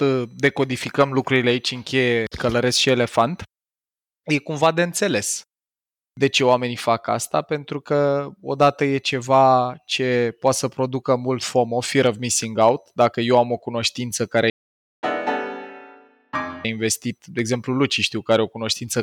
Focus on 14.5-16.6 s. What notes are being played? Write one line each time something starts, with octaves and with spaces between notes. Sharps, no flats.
G#3 B3 D4 E4 A#4
G3 B3 C#4 A4
F2 D#4 G#5 D6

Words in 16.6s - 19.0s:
investit, de exemplu Luci știu care are o cunoștință